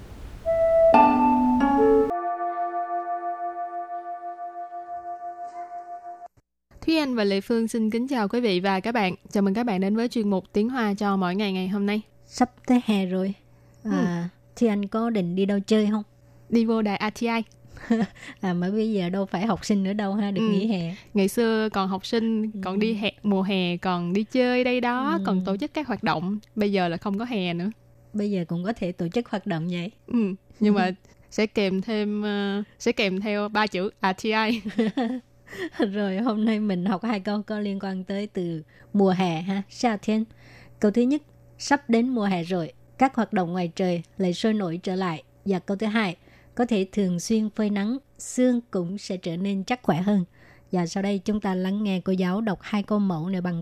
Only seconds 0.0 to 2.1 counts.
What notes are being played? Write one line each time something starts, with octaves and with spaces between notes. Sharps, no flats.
E5
B3 D4 A5
C#4
A4